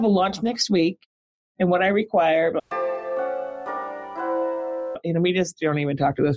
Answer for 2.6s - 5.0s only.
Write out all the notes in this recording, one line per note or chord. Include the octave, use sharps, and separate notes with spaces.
F3 A3 G4 A5
C#4 F#5
G3 D4 A#4 D5
E4 C5 F#5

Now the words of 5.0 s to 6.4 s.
you know, we just don't even talk to those